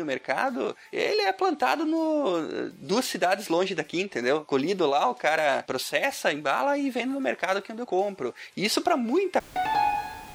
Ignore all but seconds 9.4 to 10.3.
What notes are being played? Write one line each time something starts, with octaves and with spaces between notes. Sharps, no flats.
F#5
A5
G#5